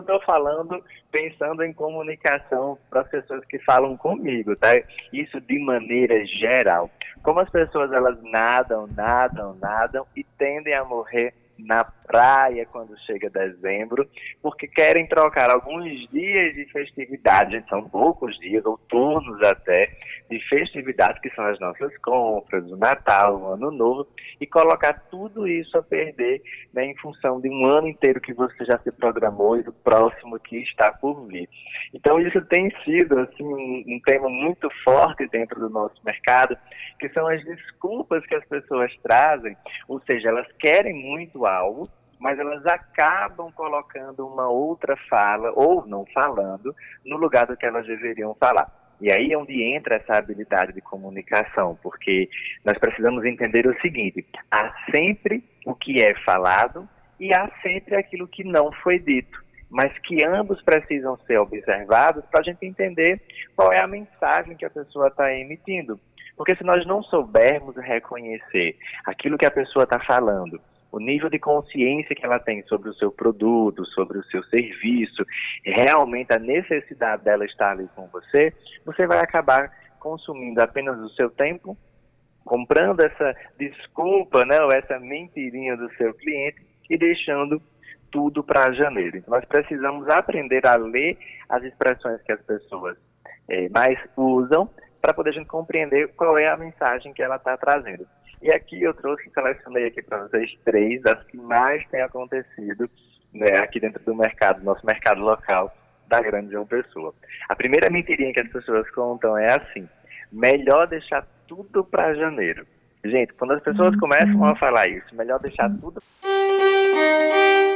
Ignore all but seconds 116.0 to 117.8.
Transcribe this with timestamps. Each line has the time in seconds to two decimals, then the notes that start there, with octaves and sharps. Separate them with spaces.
116.24 G4
116.60 G4
116.95 D#4
117.32 G4